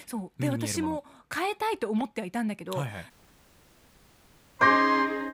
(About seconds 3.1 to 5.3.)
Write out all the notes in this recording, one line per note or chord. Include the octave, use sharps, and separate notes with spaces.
C#4 D#4 G#4 C5 C6 D6 G6 A#6